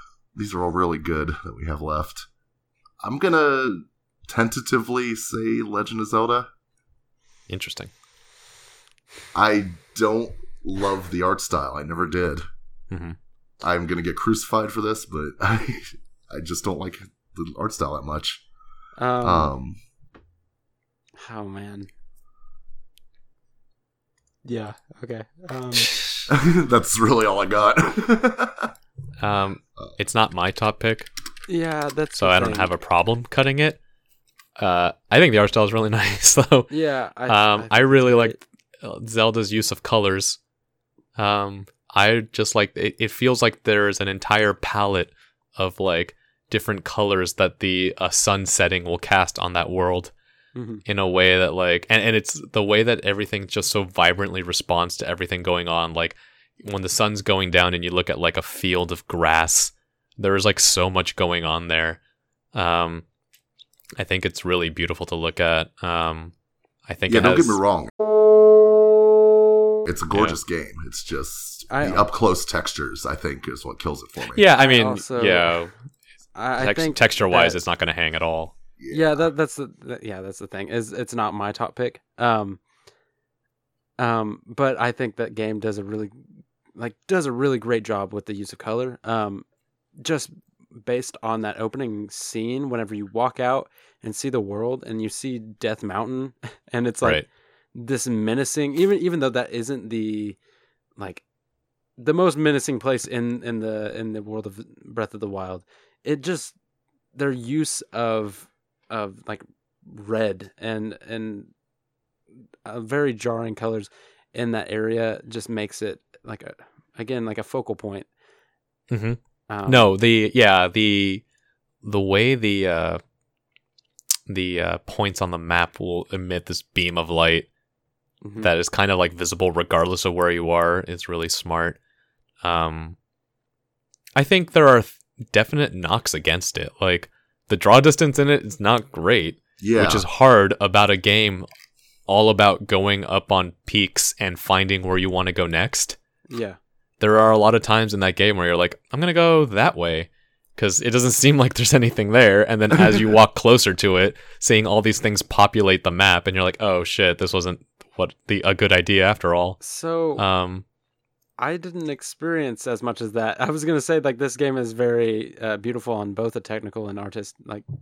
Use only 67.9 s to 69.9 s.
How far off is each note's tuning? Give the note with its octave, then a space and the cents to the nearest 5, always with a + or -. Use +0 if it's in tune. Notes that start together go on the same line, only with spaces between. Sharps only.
A3 -45
A3 -40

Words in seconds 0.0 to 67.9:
these are all really good that we have left. I'm gonna tentatively say Legend of Zelda. Interesting. I don't love the art style. I never did. hmm I'm gonna get crucified for this, but I I just don't like the art style that much. Um. Um, oh man. Yeah. Okay. Um. that's really all I got. Um, it's not my top pick, Yeah. That's. so I don't have a problem cutting it. Uh, I think the art style is really nice, though. Yeah. I, um, I, think really like Zelda's use of colors. Um, I just like it, it. feels like there is an entire palette of like different colors that the uh, sun setting will cast on that world. Mhm. in a way that like, and, and it's the way that everything just so vibrantly responds to everything going on. Like when the sun's going down and you look at like a field of grass, there is like so much going on there. Um, I think it's really beautiful to look at. Um, I think yeah, it don't has, get me wrong.